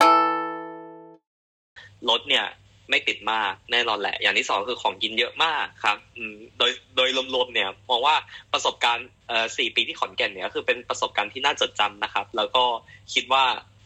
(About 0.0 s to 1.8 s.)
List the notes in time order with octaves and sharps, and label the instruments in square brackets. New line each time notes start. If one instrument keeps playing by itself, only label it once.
[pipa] E3 A4